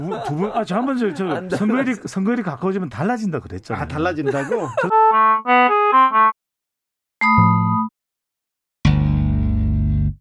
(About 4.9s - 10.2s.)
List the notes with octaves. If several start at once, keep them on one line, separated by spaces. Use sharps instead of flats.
A4
A3
B3
G#4
C4
A3
A3 B5 D#6
A2 F3
G1 D2